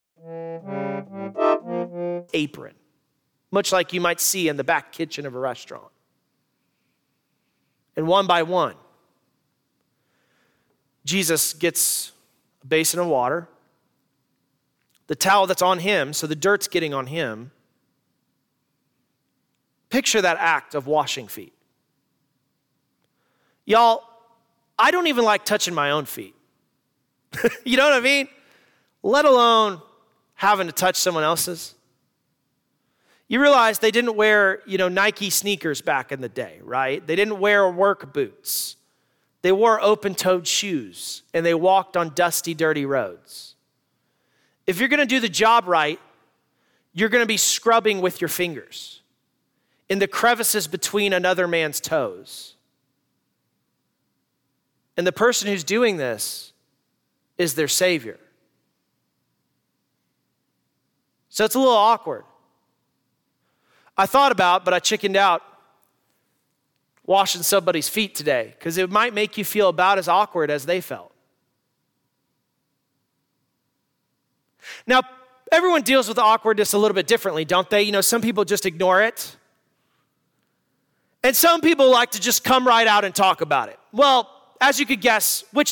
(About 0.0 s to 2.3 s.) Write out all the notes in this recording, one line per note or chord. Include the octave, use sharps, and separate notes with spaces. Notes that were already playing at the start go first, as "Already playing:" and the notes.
E3
C#3 G3
A2 G3
D#4 F4 G4 A4 D#5 E5
F3 A#3
F3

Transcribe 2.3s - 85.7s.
apron, much like you might see in the back kitchen of a restaurant. And one by one, Jesus gets a basin of water, the towel that's on him, so the dirt's getting on him. Picture that act of washing feet. Y'all, I don't even like touching my own feet. you know what I mean? Let alone having to touch someone else's. You realize they didn't wear, you know, Nike sneakers back in the day, right? They didn't wear work boots. They wore open toed shoes and they walked on dusty, dirty roads. If you're gonna do the job right, you're gonna be scrubbing with your fingers in the crevices between another man's toes. And the person who's doing this is their Savior. So it's a little awkward. I thought about, but I chickened out washing somebody's feet today because it might make you feel about as awkward as they felt. Now, everyone deals with awkwardness a little bit differently, don't they? You know, some people just ignore it. And some people like to just come right out and talk about it. Well, as you could guess, which